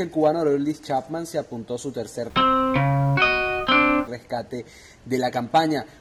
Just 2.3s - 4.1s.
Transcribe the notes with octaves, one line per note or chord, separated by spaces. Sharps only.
C4
C#3
F#4 D#5
C4 D4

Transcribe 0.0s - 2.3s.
el cubano Aroldis Chapman se apuntó su tercer